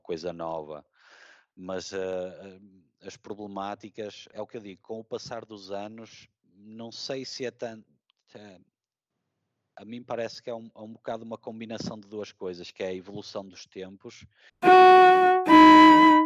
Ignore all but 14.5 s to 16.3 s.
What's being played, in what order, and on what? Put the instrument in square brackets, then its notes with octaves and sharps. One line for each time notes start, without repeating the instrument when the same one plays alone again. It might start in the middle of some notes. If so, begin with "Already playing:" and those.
[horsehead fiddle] F#4
D#4 B5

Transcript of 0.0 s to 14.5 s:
coisa nova. Mas uh, as problemáticas, é o que eu digo, com o passar dos anos, não sei se é tanto a mim parece que é um, é um bocado uma combinação de duas coisas, que é a evolução dos tempos